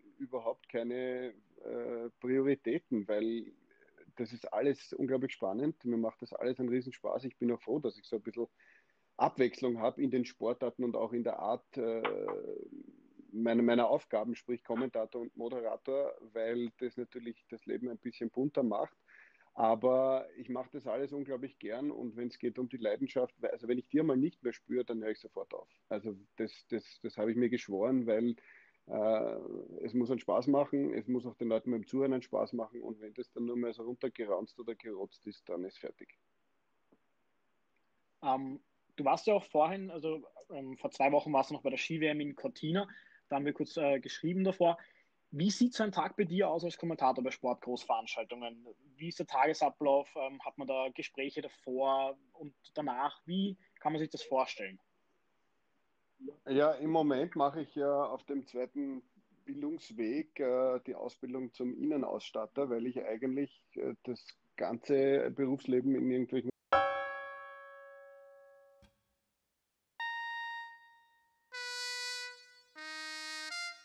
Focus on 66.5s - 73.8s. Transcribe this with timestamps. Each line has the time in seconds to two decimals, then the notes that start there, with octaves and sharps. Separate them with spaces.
66.72 C#5 G5 E6
70.00 A#5
71.54 B4
72.77 D#4
73.51 F5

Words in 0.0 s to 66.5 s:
überhaupt keine äh, Prioritäten, weil das ist alles unglaublich spannend. Mir macht das alles einen Riesenspaß. Ich bin auch froh, dass ich so ein bisschen Abwechslung habe in den Sportarten und auch in der Art äh, meiner, meiner Aufgaben, sprich Kommentator und Moderator, weil das natürlich das Leben ein bisschen bunter macht. Aber ich mache das alles unglaublich gern und wenn es geht um die Leidenschaft, also wenn ich die mal nicht mehr spüre, dann höre ich sofort auf. Also das, das, das habe ich mir geschworen, weil äh, es muss einen Spaß machen, es muss auch den Leuten beim Zuhören einen Spaß machen und wenn das dann nur mehr so runtergeraunzt oder gerotzt ist, dann ist fertig. Ähm, du warst ja auch vorhin, also ähm, vor zwei Wochen warst du noch bei der Ski-WM in Cortina, da haben wir kurz äh, geschrieben davor. Wie sieht so ein Tag bei dir aus als Kommentator bei Sportgroßveranstaltungen? Wie ist der Tagesablauf? Ähm, hat man da Gespräche davor und danach? Wie kann man sich das vorstellen? Ja, im Moment mache ich ja auf dem zweiten Bildungsweg äh, die Ausbildung zum Innenausstatter, weil ich eigentlich äh, das ganze Berufsleben in irgendwelchen